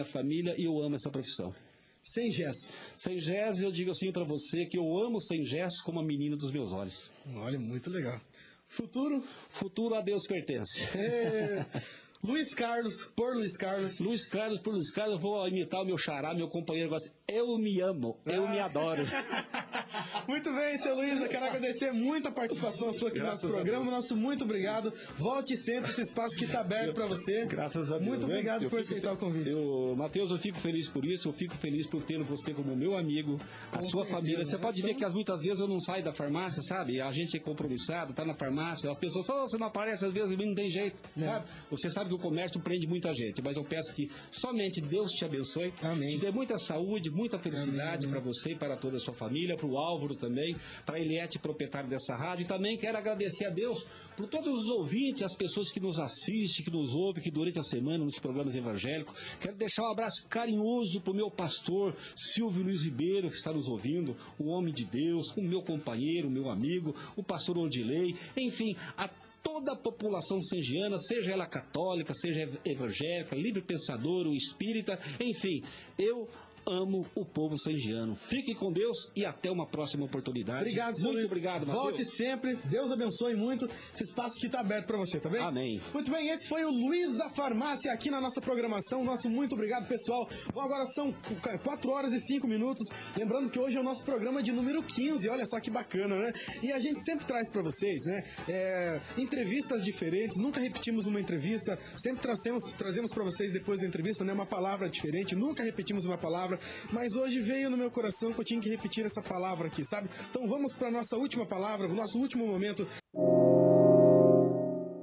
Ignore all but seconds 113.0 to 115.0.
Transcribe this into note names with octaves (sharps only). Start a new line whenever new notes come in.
C3 F3 D4 F#4 D#5